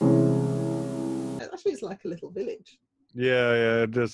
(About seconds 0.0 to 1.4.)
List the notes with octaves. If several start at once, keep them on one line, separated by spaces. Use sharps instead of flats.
C2 C3 E3 G#3 C#4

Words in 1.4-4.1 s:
actually it's like a little village. Yeah, yeah, it does